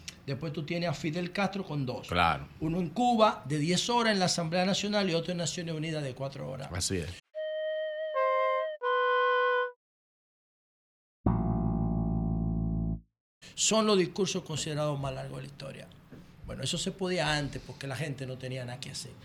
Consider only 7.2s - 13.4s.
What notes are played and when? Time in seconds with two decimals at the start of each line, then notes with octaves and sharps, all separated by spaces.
7.35 D#5
8.16 C5
8.83 B4 C6
11.26 A1 A#2 F#3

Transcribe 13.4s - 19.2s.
son los discursos considerados más largos de la historia. Bueno, eso se podía antes porque la gente no tenía nada que hacer.